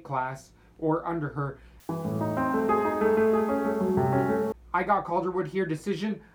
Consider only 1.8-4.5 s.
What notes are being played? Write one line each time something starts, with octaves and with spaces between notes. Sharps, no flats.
E3
A2
D#4
C4
A3
G#4
D#4
A3
A3
G#4
C#4
A3
F#3
C3
C#4
A3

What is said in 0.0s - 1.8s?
class or under her.